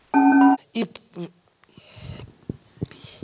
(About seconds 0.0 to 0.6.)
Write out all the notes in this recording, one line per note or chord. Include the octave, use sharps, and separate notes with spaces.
C#4 A5
C#4
B5